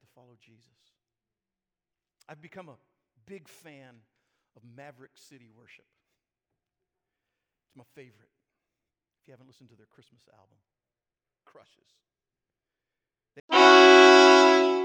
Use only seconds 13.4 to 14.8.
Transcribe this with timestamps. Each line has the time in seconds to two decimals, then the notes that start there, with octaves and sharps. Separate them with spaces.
13.52 C#4 E4 F#4